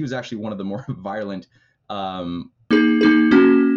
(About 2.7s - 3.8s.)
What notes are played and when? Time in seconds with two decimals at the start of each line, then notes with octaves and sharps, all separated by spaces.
2.71 A#3 D#4 G#4
3.01 A#3 D#4 G#4
3.31 A#3 C#4 F#4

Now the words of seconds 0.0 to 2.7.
He was actually one of the more violent. Um,